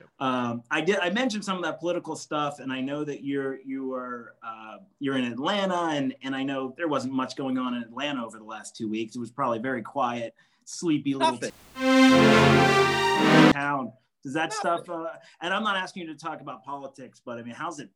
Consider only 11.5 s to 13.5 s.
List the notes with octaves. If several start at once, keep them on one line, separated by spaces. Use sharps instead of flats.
C4 C5
F2 C#3 A3 F4
G4
A#5
D#3 G3 A3 B3 C4